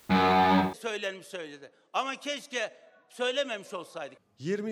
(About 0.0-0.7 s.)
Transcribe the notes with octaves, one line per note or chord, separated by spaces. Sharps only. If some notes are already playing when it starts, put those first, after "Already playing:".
F#2